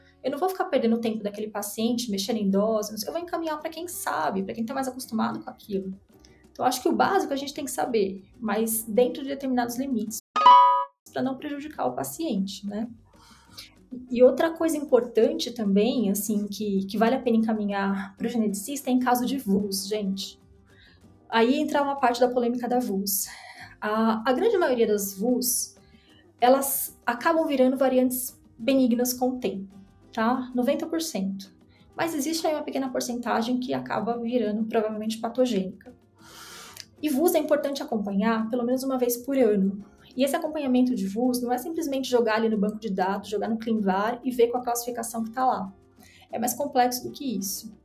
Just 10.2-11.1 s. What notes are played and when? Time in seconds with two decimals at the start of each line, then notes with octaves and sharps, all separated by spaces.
10.36 D#6
10.41 C#5
10.46 B5
10.50 C#6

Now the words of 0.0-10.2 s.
eu não vou ficar perdendo o tempo daquele paciente, mexendo em doses, eu vou encaminhar para quem sabe, para quem está mais acostumado com aquilo. Então, acho que o básico a gente tem que saber, mas dentro de determinados limites,